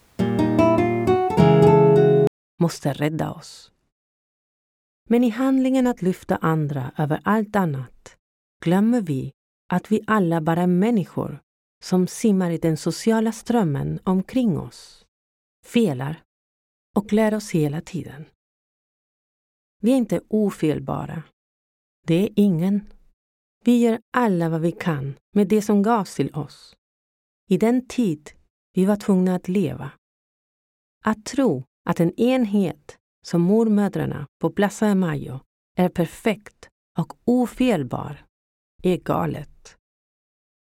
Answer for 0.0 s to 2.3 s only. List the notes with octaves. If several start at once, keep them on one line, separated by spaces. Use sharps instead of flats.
A#2 G3
D#4
E4
F4
F#4
A4
C#3 E3 G#3 A#4
G#4
A4
F#4